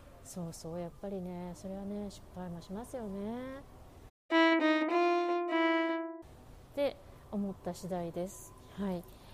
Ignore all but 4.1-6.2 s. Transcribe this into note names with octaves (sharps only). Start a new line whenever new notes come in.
E4
D#4
F4
E4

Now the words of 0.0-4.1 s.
そうそうやっぱりねそれはね失敗もしますよね。